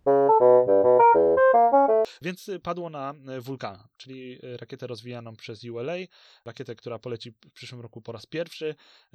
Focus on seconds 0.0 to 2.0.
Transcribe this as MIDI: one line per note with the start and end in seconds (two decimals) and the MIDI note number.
0.07 0.24 49
0.29 0.38 69
0.40 0.59 47
0.67 0.81 43
0.84 0.99 47
0.99 1.10 70
1.14 1.34 40
1.37 1.52 72
1.54 1.67 58
1.73 1.83 61
1.88 2.03 57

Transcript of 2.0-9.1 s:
Więc padło na Vulcana, czyli rakietę rozwijaną przez ULA, rakietę, która poleci w przyszłym roku po raz pierwszy.